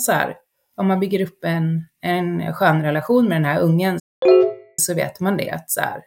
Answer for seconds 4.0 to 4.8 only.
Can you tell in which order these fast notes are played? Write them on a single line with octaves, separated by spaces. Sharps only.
C5 F#4 E5 G#4